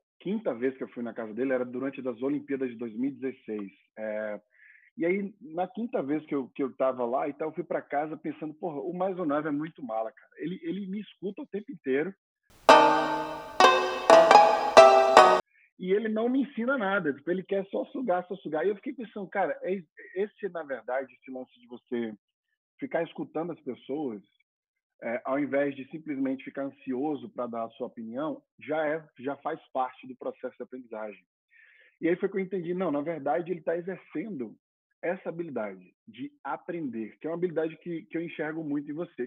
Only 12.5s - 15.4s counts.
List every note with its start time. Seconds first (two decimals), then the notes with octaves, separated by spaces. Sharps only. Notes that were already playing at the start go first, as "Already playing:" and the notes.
12.69 D#3 D4 D#4
13.60 F#4 C5
14.10 E3 F3
14.31 G5 G#5
14.77 G4 E5
15.17 F#3 D#5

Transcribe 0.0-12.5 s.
quinta vez que eu fui na casa dele, era durante das Olimpíadas de 2016. É, e aí, na quinta vez que eu, que eu tava lá, então eu fui para casa pensando, porra, o Maisonave é muito mala, cara. Ele, ele me escuta o tempo inteiro